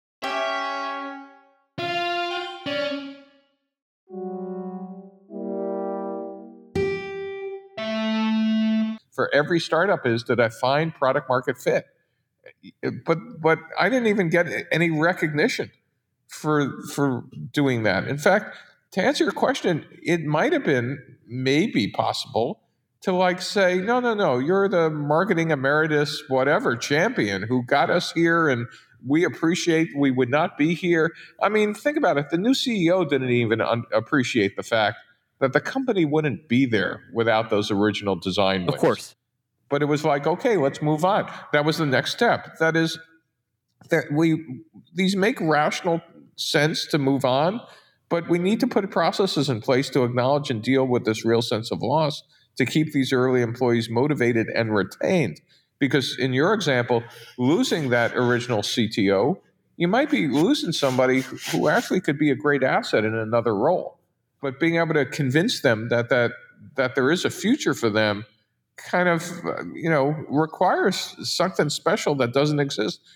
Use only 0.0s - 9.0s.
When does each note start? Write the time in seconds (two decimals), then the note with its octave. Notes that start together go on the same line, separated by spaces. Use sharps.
0.24 C#4 G4 E5
1.79 F4 F5
2.30 G5
2.66 C#4 D5
4.10 F#3 G3 F#4
5.32 G3 A#3 E4 G4
6.75 G4
7.78 A3 E5